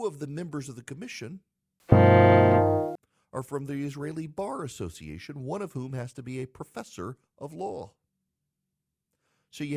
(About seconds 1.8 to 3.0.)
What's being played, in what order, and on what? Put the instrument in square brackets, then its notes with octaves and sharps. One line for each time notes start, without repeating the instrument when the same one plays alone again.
[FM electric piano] G2 [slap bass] B2 A3 [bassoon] D#3 [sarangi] F3